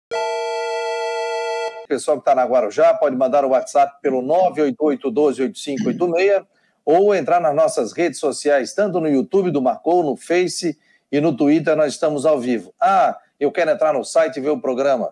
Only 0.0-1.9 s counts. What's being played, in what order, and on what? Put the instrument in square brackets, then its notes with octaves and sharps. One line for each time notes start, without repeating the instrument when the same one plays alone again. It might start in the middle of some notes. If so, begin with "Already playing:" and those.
[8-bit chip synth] A#4 E5 A5